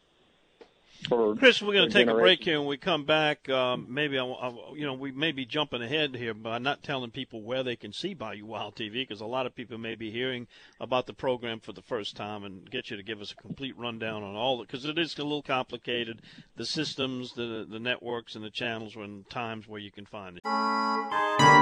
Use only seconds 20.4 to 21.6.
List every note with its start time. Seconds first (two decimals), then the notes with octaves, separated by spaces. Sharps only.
20.45 A3 C#4 B5
21.12 D#4 G#4 A5 C6
21.39 D3 A#3 G4 A#4 C#5 B5